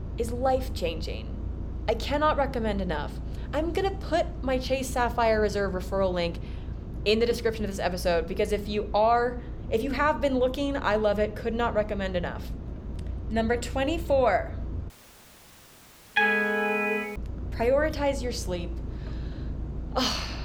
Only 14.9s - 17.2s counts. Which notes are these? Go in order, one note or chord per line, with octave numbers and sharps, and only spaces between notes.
G#3 B3 A4 G#5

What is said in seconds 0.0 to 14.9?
is life changing. I cannot recommend enough. I'm going to put my Chase Sapphire Reserve referral link in the description of this episode because if you are, if you have been looking, I love it. Could not recommend enough. Number 24,